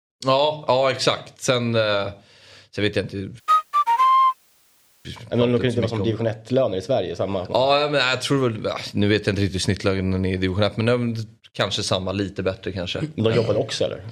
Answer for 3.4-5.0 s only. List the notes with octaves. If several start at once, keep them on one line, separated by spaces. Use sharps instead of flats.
D#6
D6
A#5
C6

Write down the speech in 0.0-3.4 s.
Ja, ja exakt. Sen, eh, sen vet jag inte.